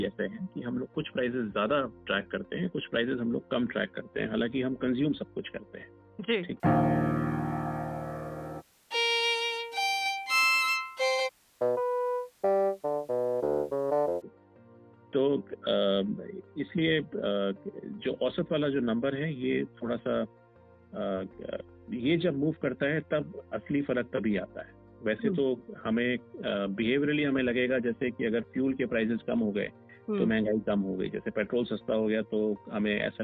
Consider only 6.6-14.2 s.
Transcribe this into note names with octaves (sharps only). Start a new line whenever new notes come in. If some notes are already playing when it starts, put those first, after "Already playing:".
A#1 D#2 F5
A#4
G5
C6 E6
C5 G5
B2
B4
G3
D3
B2
D2
C#3
D3
F2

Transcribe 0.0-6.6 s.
ऐसे हैं कि हम लोग कुछ प्राइसेस ज़्यादा ट्रैक करते हैं कुछ प्राइसेस हम लोग कम ट्रैक करते हैं हालाँकि हम कंज्यूम सब कुछ करते हैं। ठीक